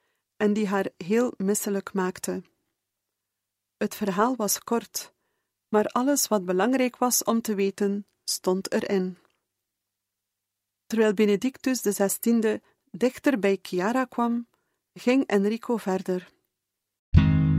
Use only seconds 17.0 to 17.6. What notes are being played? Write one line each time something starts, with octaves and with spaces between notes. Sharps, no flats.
F2 D#3 G#3 C4